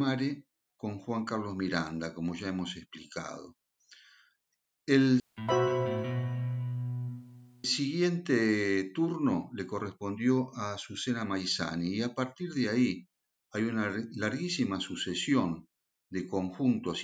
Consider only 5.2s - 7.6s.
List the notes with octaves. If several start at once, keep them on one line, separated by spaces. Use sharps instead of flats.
A2
B2 F#4 C5 E5 B5
B2
A2
B2